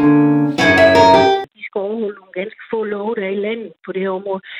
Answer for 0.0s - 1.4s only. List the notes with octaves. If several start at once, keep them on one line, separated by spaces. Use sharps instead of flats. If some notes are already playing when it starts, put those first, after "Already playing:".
Already playing: D3 A#3 C#4
F#2 C#3 F#3 C#4 E4 F#5
E5
A#4
G4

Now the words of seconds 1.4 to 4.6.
De skal overholde nogle ganske få love, der er i landet på det her område.